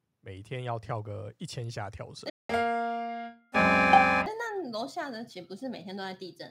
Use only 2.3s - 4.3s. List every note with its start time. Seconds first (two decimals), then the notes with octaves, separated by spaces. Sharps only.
2.49 A#3 F5
3.54 C#2 F#2 C4 D5 G#5
3.93 G5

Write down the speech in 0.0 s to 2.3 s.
每天要跳个一千下跳绳。